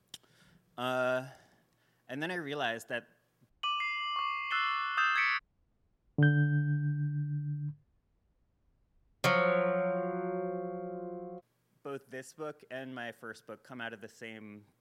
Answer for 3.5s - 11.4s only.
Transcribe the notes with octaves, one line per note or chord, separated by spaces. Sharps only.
D6 D#7 F#7
C7
C#6 D6
E6 F#6 A6 C7 E7 G7
D#6 E6 G6 A6 E7
G#6 A6 B6 C#7 D7
D3 G6
F3 F#3